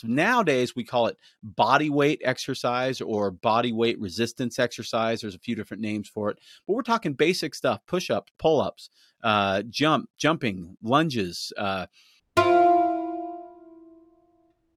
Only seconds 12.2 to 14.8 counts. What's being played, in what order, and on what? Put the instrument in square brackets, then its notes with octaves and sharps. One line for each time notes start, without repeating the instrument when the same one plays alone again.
[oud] E4 F4